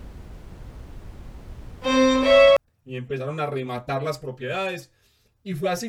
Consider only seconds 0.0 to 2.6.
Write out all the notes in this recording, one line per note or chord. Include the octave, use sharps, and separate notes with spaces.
C4 C5
C#5 E5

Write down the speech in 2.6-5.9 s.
y empezaron a rematar las propiedades. Y fue así